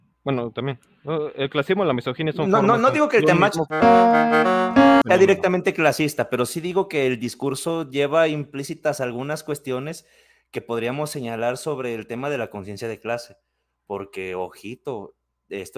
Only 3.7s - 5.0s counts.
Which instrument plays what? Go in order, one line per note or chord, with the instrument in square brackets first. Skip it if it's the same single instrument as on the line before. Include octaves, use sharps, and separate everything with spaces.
[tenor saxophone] D#3
[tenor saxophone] F#3 [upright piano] A#3
[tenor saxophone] D#3
D#3
F#3
[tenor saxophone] A#3 [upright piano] C#4